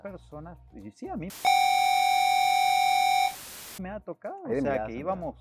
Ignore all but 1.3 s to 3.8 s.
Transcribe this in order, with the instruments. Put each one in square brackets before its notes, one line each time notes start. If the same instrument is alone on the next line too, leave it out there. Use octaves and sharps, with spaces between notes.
[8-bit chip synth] F#5 G5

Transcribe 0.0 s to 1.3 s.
personas, y sí, a mí